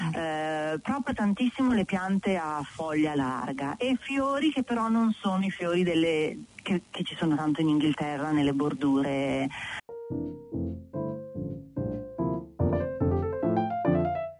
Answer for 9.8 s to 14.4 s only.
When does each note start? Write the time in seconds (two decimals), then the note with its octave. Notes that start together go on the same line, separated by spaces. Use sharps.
9.89 A#4
10.10 F1 F2 E3 A#3 D4
10.52 F1 F2 E3 A3
10.93 G2 D3 A3 E4 C5
11.35 A1 G2 D3 F3
11.76 A#1 A2 G3 D4 C5
12.18 D2 C3 F3 A#3 E4
12.59 F1 E2 D3 F3 A#3 D5
12.73 D5
12.80 C5
13.00 F1 F2 D3 A4
13.11 G4
13.22 A4
13.32 C5
13.42 A2 F3 A3 E5
13.57 G5
13.70 F5
13.85 F2 D3 F3 D5
13.95 E5
14.05 F5
14.15 E5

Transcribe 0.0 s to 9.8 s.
eh, proprio tantissimo le piante a foglia larga e fiori che però non sono i fiori delle, che, che ci sono tanto in Inghilterra nelle bordure.